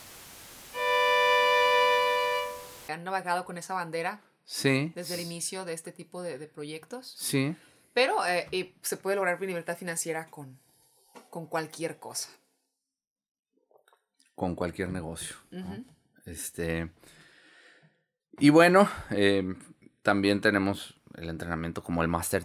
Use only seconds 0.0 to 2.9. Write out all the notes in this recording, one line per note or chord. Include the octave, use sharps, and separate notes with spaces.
B4 D5